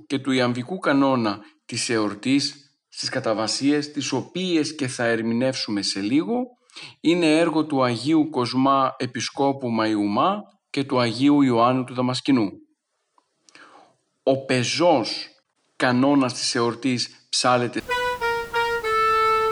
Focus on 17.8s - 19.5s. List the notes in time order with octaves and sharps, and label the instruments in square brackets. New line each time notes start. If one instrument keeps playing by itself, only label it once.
[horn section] B4
A#4
A#4
A4